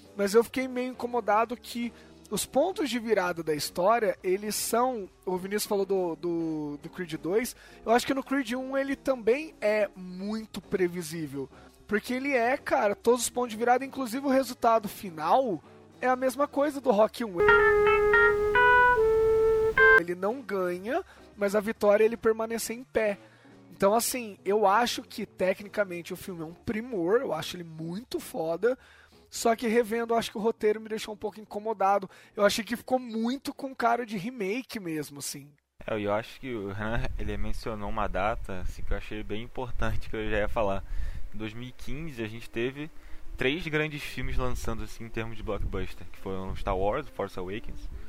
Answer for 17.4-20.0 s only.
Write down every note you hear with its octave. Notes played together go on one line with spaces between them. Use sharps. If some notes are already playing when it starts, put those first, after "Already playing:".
Already playing: G#4
A#4
A4
A4
A#4
B4
A4
A4 C5